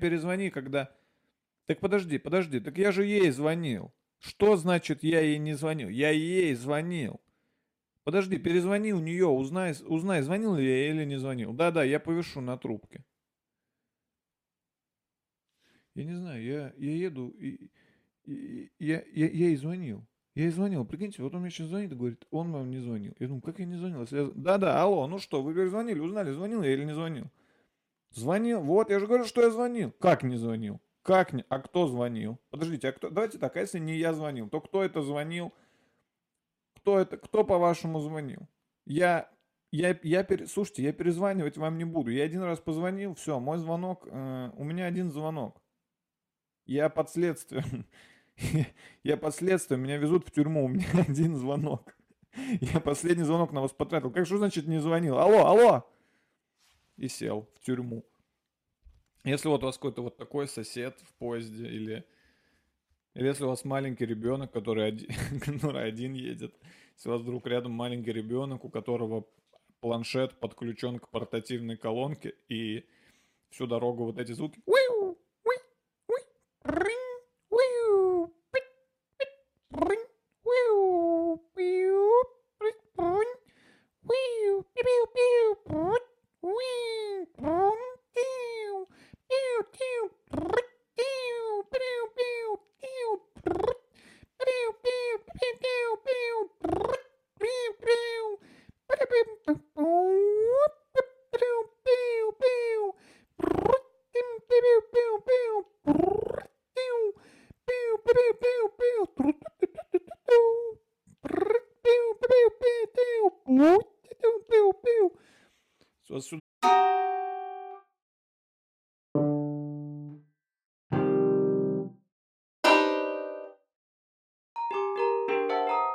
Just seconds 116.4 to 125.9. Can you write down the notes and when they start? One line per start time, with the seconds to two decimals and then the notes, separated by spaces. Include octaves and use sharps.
116.63 F#4 G4 A#5 D#6
119.15 D3
120.92 C3 D#3 F3 G3 G4
122.64 D4 D#4 G4 B4 C5
124.56 A#5
124.71 G4 G#5 D6
124.96 G4 A#4 A#5
125.28 D4 G4 G#4 A#4 G5
125.49 C5 E5 F#5 A5 E6
125.67 B4 A#5 D#6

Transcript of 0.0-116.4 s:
перезвони, когда... Так подожди, подожди. Так я же ей звонил. Что значит я ей не звонил? Я ей звонил. Подожди, перезвони у нее, узнай, узнай, звонил ли я или не звонил. Да-да, я повешу на трубке. Я не знаю, я, я еду, и, и, я, я, я ей звонил. Я ей звонил, прикиньте, вот он мне сейчас звонит и говорит, он вам не звонил. Я думаю, как я не звонил? Да-да, алло, ну что, вы перезвонили, узнали, звонил я или не звонил? Звонил, вот, я же говорю, что я звонил. Как не звонил? Как не? А кто звонил? Подождите, а кто? Давайте так, а если не я звонил, то кто это звонил? кто это, кто по-вашему звонил? Я, я, я, пер... слушайте, я перезванивать вам не буду. Я один раз позвонил, все, мой звонок, э, у меня один звонок. Я под следствием. я под следствием, меня везут в тюрьму, у меня один звонок. Я последний звонок на вас потратил. Как что значит не звонил? Алло, алло! И сел в тюрьму. Если вот у вас какой-то вот такой сосед в поезде или или если у вас маленький ребенок, который один, который один едет, если у вас вдруг рядом маленький ребенок, у которого планшет подключен к портативной колонке, и всю дорогу вот эти звуки Ring. Всю